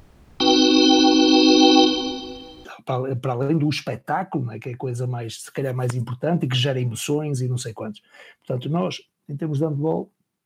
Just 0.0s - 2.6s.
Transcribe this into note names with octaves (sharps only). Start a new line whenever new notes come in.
C4 D#4 F#4 B4 G5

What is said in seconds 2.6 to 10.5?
para, para, além do espetáculo, é? que é a coisa mais, se calhar, mais importante e que gera emoções e não sei quantos. Portanto, nós, em termos de handball,